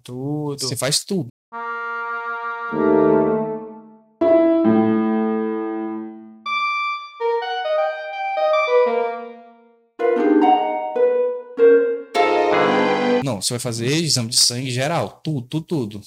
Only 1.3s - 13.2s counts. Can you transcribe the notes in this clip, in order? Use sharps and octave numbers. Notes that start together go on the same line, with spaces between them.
A#3
D#2 A3
E4
A2
D6
A#4
F#5
D#5
G5
G5
D#5
D6
B4
A#3
F4 A#4 B4 F5
D4 D#4 G4 G#4
D#5 F#5 A#5
B4
C#4 A#4 C5
G#2 F4 A4 A#4 D#5
G2 D3 B3 G#4 B4 G5